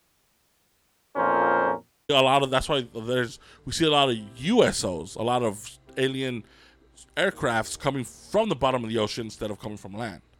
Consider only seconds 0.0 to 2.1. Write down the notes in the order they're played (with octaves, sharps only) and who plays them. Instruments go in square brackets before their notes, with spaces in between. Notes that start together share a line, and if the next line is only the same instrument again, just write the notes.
[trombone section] B1 F2 A#2 C#4 A#4 C5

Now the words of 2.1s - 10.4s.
a lot of that's why there's we see a lot of USOs, a lot of alien aircrafts coming from the bottom of the ocean instead of coming from land.